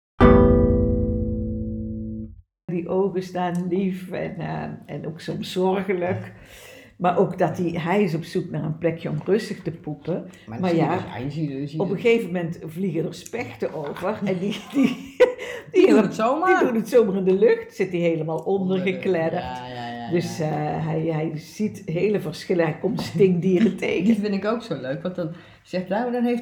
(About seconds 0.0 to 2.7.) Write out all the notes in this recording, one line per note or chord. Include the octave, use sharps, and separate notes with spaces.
F#1 B1 E2 A2 B3 G4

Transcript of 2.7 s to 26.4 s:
die ogen staan lief en, eh, en ook soms zorgelijk. Maar ook dat hij, hij is op zoek naar een plekje om rustig te poepen. Maar, ja, dus- Op een het. gegeven moment vliegen er spechten over. En die, die, Die doen het zomaar. die doen het zomaar in de lucht. Zit hij helemaal Onder de- ondergekledderd. Ja, ja, Dus eh, hij, hij ziet hele verschillen. Hij komt stinkdieren Die tegen. vind ik ook zo leuk, want dan zegt nou, dan heeft